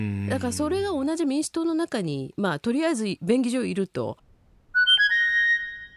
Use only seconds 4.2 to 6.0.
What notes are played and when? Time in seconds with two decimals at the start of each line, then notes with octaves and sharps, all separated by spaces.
4.75 F#6
4.87 G7
4.99 G#6
5.10 A#6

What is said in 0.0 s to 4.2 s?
だからそれが同じ民主党の中に、まあ、とりあえず便宜上いると。